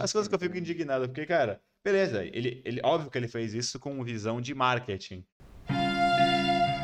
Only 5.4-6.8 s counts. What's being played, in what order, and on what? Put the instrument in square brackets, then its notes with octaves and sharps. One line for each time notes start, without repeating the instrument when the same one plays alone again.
[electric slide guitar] C#3 G3 C#4 F4 [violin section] F5
[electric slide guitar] C#3 G3 C#4 F4
C#3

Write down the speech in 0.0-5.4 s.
As coisas que eu fico indignado, porque, cara, Beleza, ele, ele, óbvio que ele fez isso com visão de marketing.